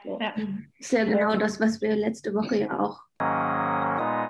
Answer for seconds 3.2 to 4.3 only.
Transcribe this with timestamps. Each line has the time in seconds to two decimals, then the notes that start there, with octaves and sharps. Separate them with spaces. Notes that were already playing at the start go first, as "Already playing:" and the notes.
Already playing: G#2 D#3 F#3 A#3 C#4 D#6
3.98 A#2 G#3 B3 D#4 D#6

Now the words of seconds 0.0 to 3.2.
so. ja. Ist ja genau das, was wir letzte Woche ja auch